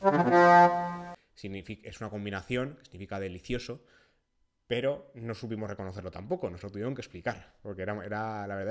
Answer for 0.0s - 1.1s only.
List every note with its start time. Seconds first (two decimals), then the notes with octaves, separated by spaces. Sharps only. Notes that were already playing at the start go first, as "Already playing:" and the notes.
0.04 G3
0.10 D3
0.16 F3
0.23 B2
0.29 F3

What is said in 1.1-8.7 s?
significa, es una combinación, que significa delicioso, pero no supimos reconocerlo tampoco, nos lo tuvieron que explicar, porque era, era, la verdad